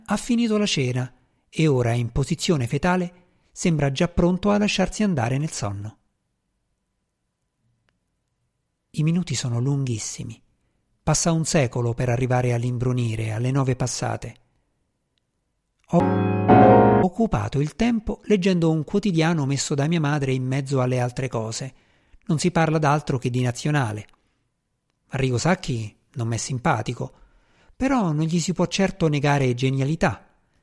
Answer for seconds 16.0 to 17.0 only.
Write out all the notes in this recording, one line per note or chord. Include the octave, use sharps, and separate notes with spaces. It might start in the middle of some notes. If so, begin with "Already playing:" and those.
Already playing: G#2 F#3 C#4 G#5
C2 A#2 G#3 C#4 F#5
C5
A#4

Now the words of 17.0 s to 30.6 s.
occupato il tempo leggendo un quotidiano messo da mia madre in mezzo alle altre cose. Non si parla d'altro che di nazionale. Arrigo Sacchi non m'è simpatico, però non gli si può certo negare genialità.